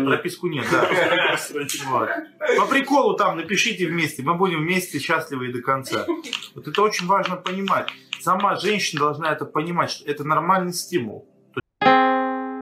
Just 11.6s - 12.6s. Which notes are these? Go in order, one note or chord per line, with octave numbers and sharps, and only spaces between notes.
C4 G#4